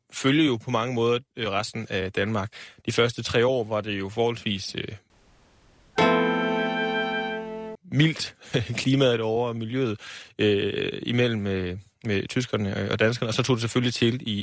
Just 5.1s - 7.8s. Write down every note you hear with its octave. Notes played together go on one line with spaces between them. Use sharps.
F3 A3 B3 C4 E4 A4 G5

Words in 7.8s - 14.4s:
mildt klimaet over og miljøet øh, imellem øh, med tyskerne øh, og danskerne, og så tog det selvfølgelig til i,